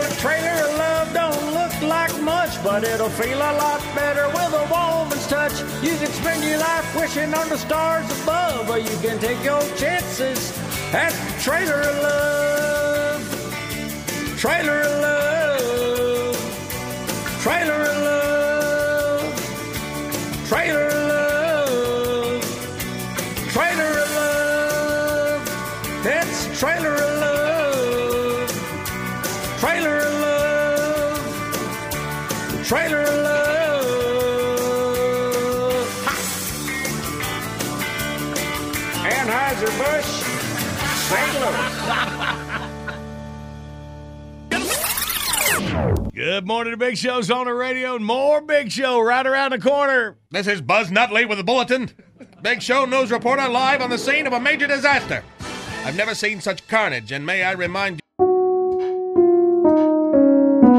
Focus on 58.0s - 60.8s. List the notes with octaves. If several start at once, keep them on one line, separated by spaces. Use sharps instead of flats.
F#4
F4
D#4
C#4
B3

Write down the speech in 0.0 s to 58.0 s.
the trailer of love don't look like much, but it'll feel a lot better with a woman's touch. You can spend your life wishing on the stars above, or you can take your chances at the trailer of love. Trailer of Good morning, the Big Show's on the radio, and more Big Show right around the corner. This is Buzz Nutley with the bulletin. Big Show news reporter live on the scene of a major disaster. I've never seen such carnage, and may I remind